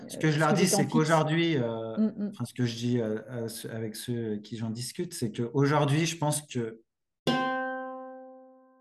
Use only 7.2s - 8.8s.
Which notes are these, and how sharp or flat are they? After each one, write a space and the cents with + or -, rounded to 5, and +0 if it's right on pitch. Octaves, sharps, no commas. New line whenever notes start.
C4 -10 C6 +0